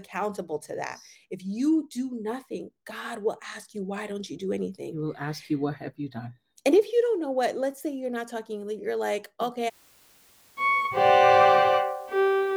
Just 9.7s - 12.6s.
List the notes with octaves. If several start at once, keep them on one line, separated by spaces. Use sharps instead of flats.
C#6
G4 C5 D5 F#5
G4